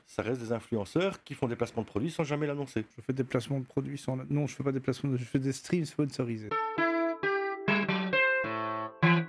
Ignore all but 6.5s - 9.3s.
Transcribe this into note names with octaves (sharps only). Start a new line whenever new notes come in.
A4
E4
G4
G3
F#3
C5
A2
E3